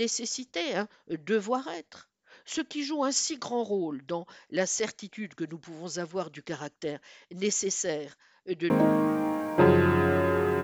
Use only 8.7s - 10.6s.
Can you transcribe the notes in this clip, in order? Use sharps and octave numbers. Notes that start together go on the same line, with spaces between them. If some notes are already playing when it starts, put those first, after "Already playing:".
Already playing: D#3 G#3 A#3 C4
D#4
F#2 C#3 F3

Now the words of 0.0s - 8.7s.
nécessité, un devoir-être, ce qui joue un si grand rôle dans la certitude que nous pouvons avoir du caractère nécessaire de